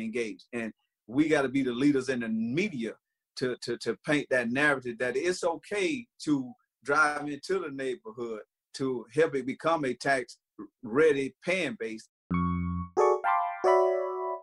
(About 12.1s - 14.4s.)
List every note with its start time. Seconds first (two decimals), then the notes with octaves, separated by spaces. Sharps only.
12.31 F2 C#6
12.97 F#4 G#4 A4 D5 C#6
13.24 F5 G5 A5 B5 C6 D6
13.64 F#4 C#5 D5 E5 B5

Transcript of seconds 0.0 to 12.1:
engaged. And we got to be the leaders in the media to, to, to paint that narrative that it's okay to drive into the neighborhood to help it become a tax ready paying base